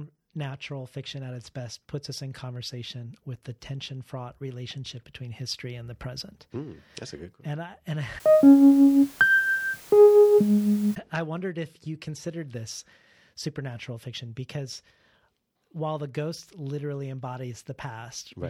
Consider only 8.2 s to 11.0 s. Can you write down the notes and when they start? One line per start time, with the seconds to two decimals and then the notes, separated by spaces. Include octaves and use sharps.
8.26 D#5
8.43 C#4
9.21 G6
9.92 G#4
10.40 G#3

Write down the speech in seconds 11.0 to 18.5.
I wondered if you considered this supernatural fiction because while the ghost literally embodies the past Right.